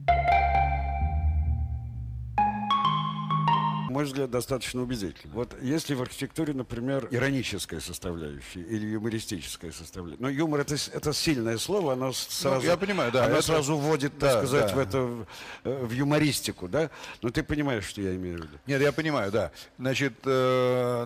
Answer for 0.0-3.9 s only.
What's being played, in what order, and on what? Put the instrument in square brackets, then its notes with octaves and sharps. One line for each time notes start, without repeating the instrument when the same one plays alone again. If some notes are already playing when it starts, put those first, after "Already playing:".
Already playing: [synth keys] C#3
[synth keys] C#2 [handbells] F5
[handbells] F5
G5
[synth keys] C#3 [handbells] G5
[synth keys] D#2
A#2
C2
[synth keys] G#3 [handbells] G#5
[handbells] C#6
[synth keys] D#3 [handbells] C6
[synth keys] D#3 [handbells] C#6
[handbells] A#5
C6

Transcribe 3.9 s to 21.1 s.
мой взгляд, достаточно убедительно. Вот если в архитектуре, например, ироническая составляющая или юмористическая составляющая. Но юмор это, это сильное слово, оно сразу, ну, я понимаю, да, оно это... сразу вводит, так да, сказать, да. в это в, э, в юмористику, да? Но ты понимаешь, что я имею в виду? Нет, я понимаю, да. Значит, э,